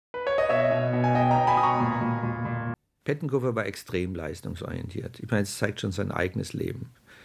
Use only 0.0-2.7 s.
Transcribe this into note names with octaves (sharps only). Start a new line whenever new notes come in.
B4
C#5
D#5
B2 C#5 E5
B2
B2
G#5
B2 D#5 G5
G5 A#5
B2
G#5 B5
B2 D#6
A#5 C#6
A#2
A#2
A#2
A#2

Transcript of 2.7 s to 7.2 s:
Pettenkofer war extrem leistungsorientiert. Ich meine, es zeigt schon sein eigenes Leben.